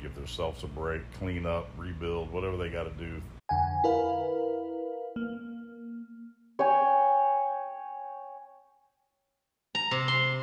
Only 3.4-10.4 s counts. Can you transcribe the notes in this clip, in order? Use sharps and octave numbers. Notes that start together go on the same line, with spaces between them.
F2 D3 F#5 G#5
E4 A#4 B4 F5
A#3
C#5 G5 G#5
A#5
C3
C6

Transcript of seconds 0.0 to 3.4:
give themselves a break, clean up, rebuild, whatever they got to do